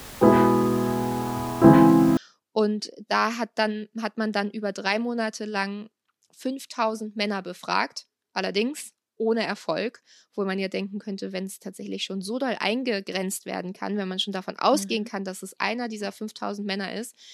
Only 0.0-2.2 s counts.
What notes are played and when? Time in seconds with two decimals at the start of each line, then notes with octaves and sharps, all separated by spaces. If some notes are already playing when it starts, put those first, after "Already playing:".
0.21 B2 G#3 B3 E4
1.62 C#3 E3 G#3 C4 E4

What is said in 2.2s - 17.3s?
Und da hat dann, hat man dann über drei Monate lang 5000 Männer befragt. Allerdings ohne Erfolg, wo man ja denken könnte, wenn es tatsächlich schon so doll eingegrenzt werden kann, wenn man schon davon ausgehen mhm. kann, dass es einer dieser 5000 Männer ist,